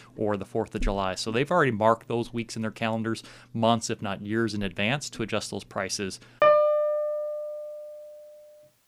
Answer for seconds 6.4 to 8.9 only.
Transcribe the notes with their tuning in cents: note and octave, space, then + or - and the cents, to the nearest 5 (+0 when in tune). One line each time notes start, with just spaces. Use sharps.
D5 +35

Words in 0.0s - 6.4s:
or the 4th of July. So they've already marked those weeks in their calendars months if not years in advance to adjust those prices